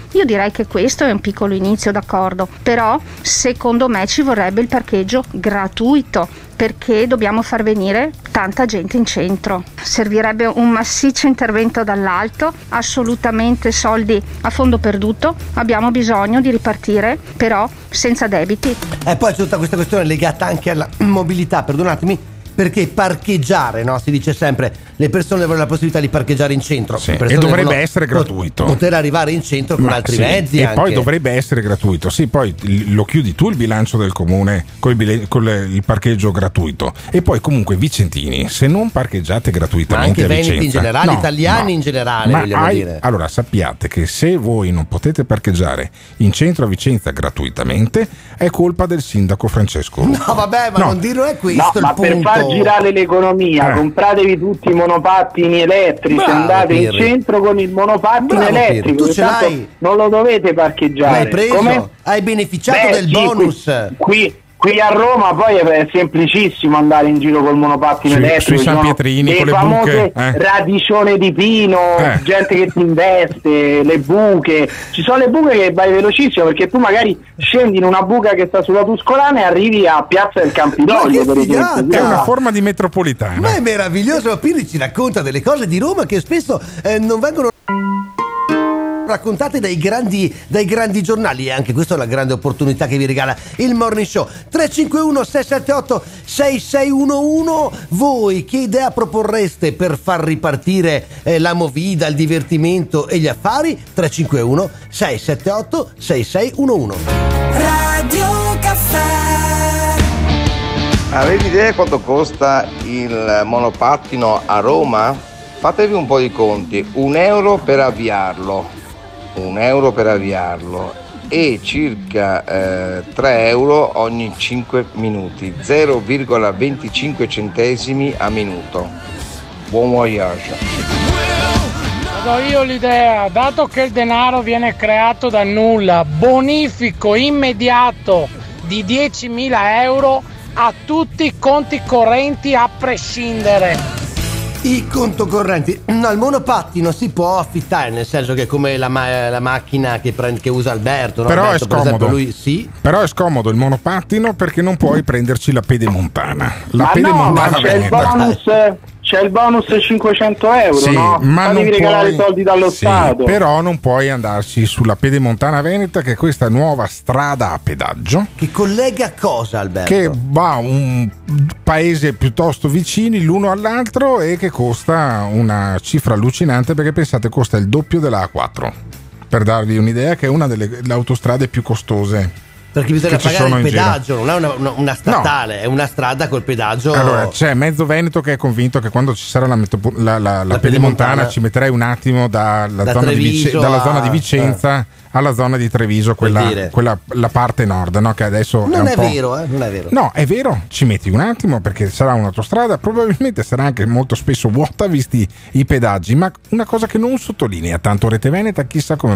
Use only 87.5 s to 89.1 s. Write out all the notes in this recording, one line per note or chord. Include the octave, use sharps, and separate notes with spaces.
G3 B5 F6
A#4 C6
D#4 G4 A4